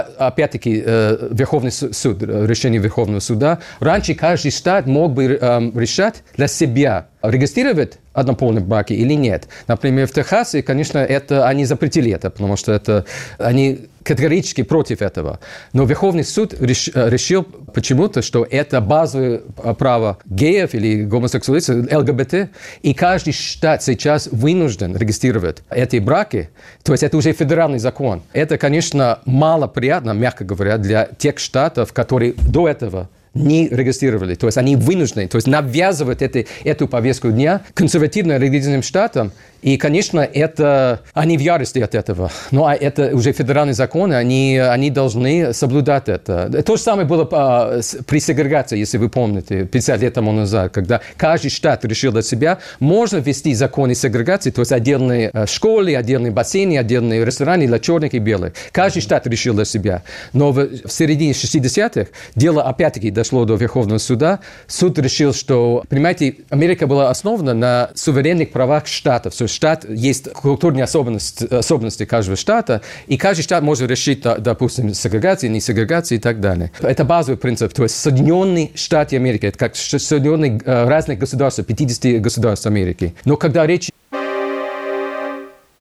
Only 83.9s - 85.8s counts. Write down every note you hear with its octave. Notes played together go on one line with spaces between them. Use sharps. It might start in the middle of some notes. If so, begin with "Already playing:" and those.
C#4 G4 C5 D5 D#5